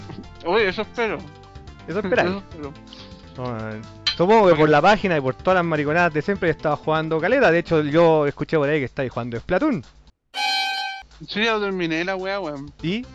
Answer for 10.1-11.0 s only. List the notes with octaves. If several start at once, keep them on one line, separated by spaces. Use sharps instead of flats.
G5 G#5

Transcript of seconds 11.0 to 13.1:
Sí, ya lo terminé la weá, weón. ¿Y?